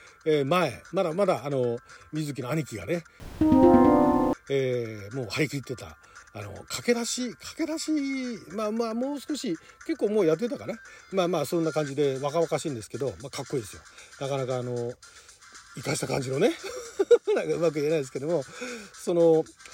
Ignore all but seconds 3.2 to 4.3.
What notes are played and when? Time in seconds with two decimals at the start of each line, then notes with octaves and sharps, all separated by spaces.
3.41 D#4
3.52 C4
3.63 F4
3.74 B3
3.85 D4